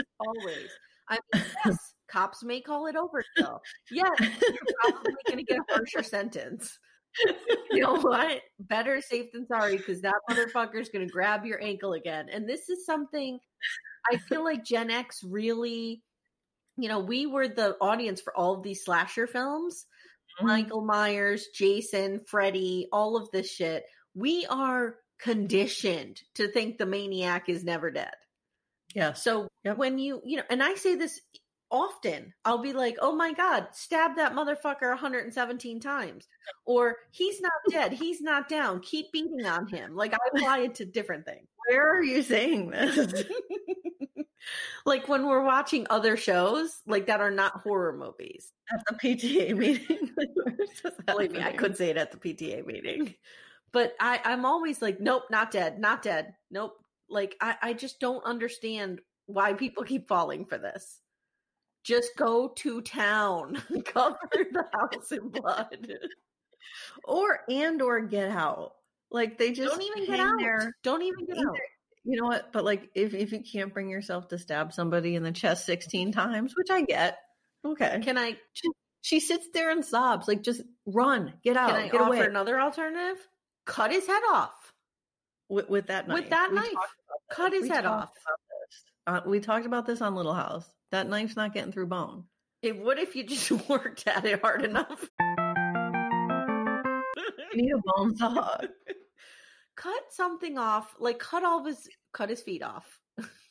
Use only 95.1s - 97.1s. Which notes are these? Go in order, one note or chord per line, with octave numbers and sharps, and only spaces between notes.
F3 A5
F3 E5
F3 G5
A#3 F5
A#3 G5
F3 A#5
C4 E5
A3 D5
C4 D5
C4 C5